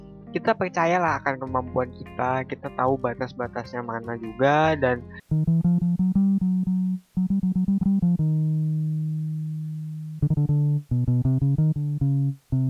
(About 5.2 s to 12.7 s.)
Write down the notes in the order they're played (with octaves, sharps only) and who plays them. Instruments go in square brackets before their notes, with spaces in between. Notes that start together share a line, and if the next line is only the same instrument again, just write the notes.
[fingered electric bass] D#3
E3
F3
F3
F#3
G3
F#3
F#3
F#3
G3
F#3
F#3
G3
F#3
G3
F3
D#3
D3
D#3
D3
D3
B2
B2
C3
C#3
D#3
D3
C#3
C3